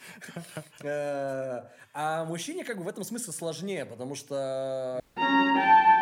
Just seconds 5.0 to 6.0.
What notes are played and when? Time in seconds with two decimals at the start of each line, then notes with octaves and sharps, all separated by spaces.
5.18 C#4 A#5
5.57 G5 A5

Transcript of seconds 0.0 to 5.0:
Э, А мужчине как бы в этом смысле сложнее, потому что...